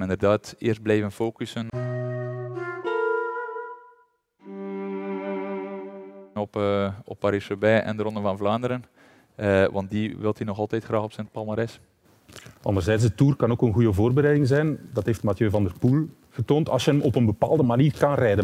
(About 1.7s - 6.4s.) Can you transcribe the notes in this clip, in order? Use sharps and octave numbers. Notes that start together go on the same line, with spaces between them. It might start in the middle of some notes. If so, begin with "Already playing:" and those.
B2 F#4 D#5
F4
F4 A4 A#4 B5
G3 D4